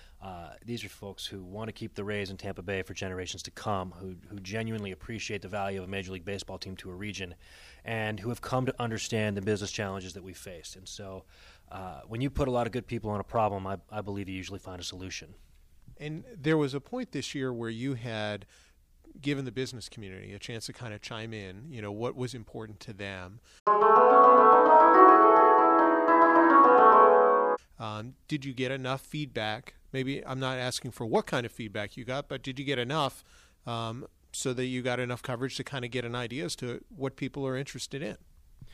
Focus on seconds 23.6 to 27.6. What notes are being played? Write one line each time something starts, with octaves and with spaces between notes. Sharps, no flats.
G#3
A3
B3
C#4
B3
A3
D#4
D#4
E4
F#4
G#4
A4
G#4
E4
D#4
E4
E4
D#4
C#4
B3
A3
G#3